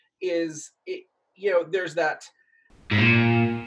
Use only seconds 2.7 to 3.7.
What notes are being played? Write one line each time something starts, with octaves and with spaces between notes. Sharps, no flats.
G#2
A#2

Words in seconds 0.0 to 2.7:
is it you know, there's that